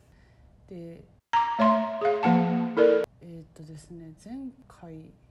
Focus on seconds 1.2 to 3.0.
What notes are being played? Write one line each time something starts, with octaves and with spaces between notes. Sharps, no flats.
A#5 D6
A3 C#5 E5 C6
G#4 F5
F3 A#3 F#5 A5
E4 A4 A#4 D5